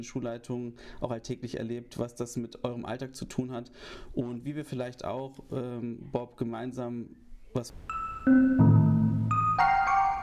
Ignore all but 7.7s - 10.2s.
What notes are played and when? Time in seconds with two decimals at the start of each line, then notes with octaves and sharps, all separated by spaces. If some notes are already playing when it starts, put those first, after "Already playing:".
7.90 E6
8.27 C4
8.59 A2 D#3 E3 A3
9.31 D#6
9.59 F#5 G5 A#5 C#6 F6 C7
9.87 G5 C#6 D6